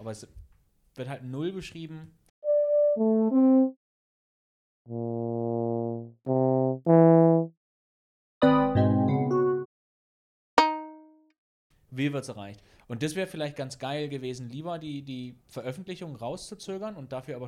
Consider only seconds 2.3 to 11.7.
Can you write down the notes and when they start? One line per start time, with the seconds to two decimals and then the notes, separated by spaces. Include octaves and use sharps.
2.44 D5
2.97 A3
3.31 C4
4.89 A#2
6.27 C3
6.87 E3
8.42 G#1 C4 B4 D5 B5 D#6
8.75 G#2 B2 G#3 C4
9.08 C#3 B3
9.31 F#4
10.58 D#4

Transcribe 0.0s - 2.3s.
Aber es wird halt null beschrieben,